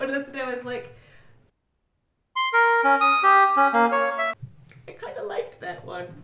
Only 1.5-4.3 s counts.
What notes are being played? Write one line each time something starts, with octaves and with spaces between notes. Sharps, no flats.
C6
A#4
C#4
D#6
G4
C#4
A#3
C#5
E5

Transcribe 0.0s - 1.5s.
But that's when I was like,